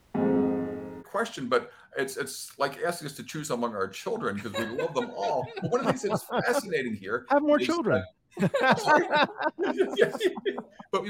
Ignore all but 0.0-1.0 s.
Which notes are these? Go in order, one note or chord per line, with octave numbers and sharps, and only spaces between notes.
F2 G#2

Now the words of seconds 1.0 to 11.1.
question, but it's it's like asking us to choose among our children because we love them all. But one of the things that's fascinating here have more children. but you